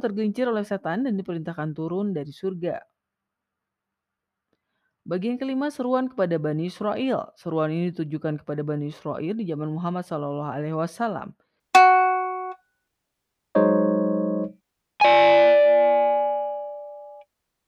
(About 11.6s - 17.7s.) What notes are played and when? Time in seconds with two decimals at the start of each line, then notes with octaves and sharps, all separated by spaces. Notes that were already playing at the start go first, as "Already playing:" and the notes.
11.75 F#4
13.55 F#3 G#3 D#4 C5 C#5 D#5
15.01 D5 G#5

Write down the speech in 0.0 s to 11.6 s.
tergelincir oleh setan dan diperintahkan turun dari surga. Bagian kelima seruan kepada Bani Israel. Seruan ini ditujukan kepada Bani Israel di zaman Muhammad SAW.